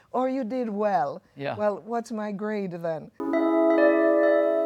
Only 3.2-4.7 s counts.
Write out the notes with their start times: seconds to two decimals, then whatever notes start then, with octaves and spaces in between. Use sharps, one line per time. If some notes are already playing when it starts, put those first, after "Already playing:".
Already playing: C#4 E4 G#4
3.33 E5
3.70 E5
3.78 D5
4.23 E5